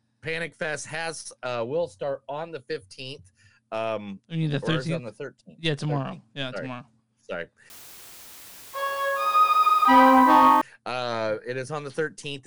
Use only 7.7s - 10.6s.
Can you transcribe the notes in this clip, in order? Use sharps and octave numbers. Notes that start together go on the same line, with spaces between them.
C#5
D#6
C4 G5 B5
D#4 A5 C#6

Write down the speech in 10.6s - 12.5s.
Uh it is on the 13th.